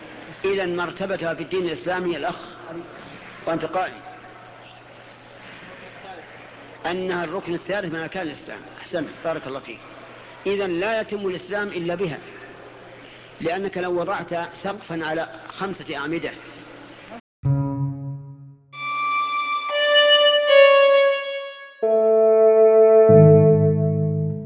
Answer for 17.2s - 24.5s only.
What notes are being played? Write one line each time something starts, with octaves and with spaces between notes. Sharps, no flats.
C#3
D6
D5
C#5
A3
G#2 D#3